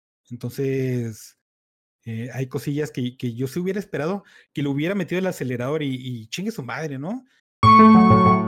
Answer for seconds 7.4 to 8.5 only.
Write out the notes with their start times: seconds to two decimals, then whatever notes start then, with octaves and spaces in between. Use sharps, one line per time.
7.63 A2 C#6
7.79 A3
7.95 F#3
8.10 A2
8.26 A2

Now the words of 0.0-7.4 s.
Entonces, eh, hay cosillas que, yo se hubiera esperado que le hubiera metido el acelerador y, chingue su madre, ¿no?